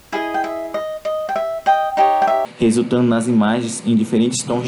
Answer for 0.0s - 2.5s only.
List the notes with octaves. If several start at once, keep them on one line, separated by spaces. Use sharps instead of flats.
E4 G#4 D#5 E5 G#5
G5
E5
D#5
D#5
G5
E5
D#5 G5
D#4 G4 C#5 D#5
G5
E5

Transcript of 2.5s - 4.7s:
resultando nas imagens em diferentes tons